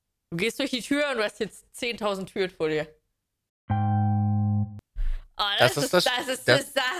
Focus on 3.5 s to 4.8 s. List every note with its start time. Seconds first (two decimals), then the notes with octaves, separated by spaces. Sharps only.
3.70 G#2 G5